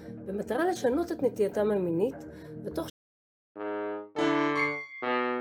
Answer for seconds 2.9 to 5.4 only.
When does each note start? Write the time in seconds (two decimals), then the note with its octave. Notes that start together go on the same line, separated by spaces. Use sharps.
3.56 G#2
4.16 D3 D4 E4 A4
4.56 C#6 C7 C#7
5.02 B2